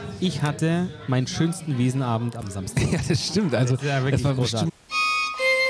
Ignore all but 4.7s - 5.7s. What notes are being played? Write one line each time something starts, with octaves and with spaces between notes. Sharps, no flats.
C#6 D#6
C5 C7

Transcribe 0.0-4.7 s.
ich hatte meinen schönsten Wiesenabend am Samstag. Ja, das stimmt. Also, Das ja das war großartig.